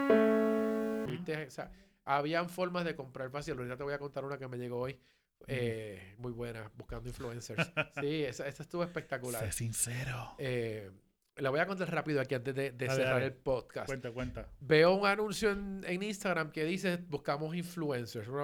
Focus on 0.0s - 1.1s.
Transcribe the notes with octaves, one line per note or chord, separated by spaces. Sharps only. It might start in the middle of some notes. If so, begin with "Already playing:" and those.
Already playing: C#4 C#5
A3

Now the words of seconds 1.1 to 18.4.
tuviste, o sea, habían formas de comprar fácil. Ahorita te voy a contar una que me llegó hoy, eh, muy buena, buscando influencers. Sí, esa, esa estuvo espectacular. Sé sincero. Eh, la voy a contar rápido aquí antes de, de Dale, cerrar dale. el podcast. Cuenta, cuenta. Veo un anuncio en, en Instagram que dice buscamos influencers.